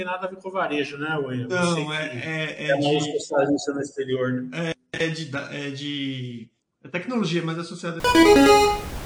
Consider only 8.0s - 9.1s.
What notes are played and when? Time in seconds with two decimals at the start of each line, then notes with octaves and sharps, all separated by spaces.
8.04 B4
8.15 E4
8.25 G#4
8.36 C#4
8.46 G#4